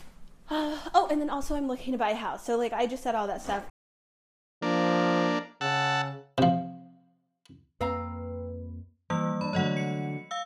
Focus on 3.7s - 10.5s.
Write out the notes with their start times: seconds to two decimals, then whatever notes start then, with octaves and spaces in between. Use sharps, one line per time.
4.62 F3 A#3 D4
5.61 C#3 F#5 A5 E6
6.38 C3 F3
7.81 F2 A#3 C4 B4 F5 A#5
9.10 E3 G3 A#3 E6
9.41 D4 B5
9.53 D3 F#3 A3 C#5 D#5 F#5
9.77 C#7
10.31 F5 E6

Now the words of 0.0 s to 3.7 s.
uh, oh, and then also I'm looking to buy a house. So like I just said all that stuff.